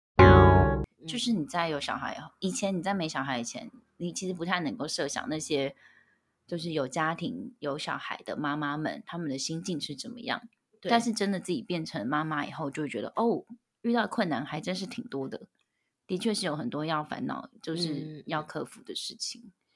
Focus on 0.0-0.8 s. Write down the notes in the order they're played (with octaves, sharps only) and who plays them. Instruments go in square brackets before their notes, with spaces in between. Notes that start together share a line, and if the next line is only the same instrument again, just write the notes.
[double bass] C2 D3 [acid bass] F#2 [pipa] C#4 [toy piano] F#4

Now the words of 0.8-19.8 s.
就嗯是你在有小孩后，以前你在没小孩以前，你其实不太能够设想那些就是有家庭有小孩的妈妈们他们的心境是怎么样。但是真的自己变成妈妈以后，就会觉得哦，遇到困难还真是挺多的，的确是有很多要烦恼，就是嗯要克服的事情。